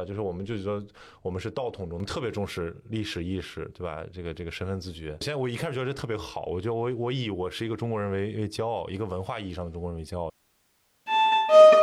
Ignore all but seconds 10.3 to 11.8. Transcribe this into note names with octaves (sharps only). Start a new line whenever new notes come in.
A5
D#5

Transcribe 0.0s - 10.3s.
就是我们就说我们是道统中特别重视历史意识，对吧？这个这个身份自觉。现在我一开始觉得这特别好，我觉得我我以我是一个中国人为为骄傲，一个文化意义上的中国人为骄傲。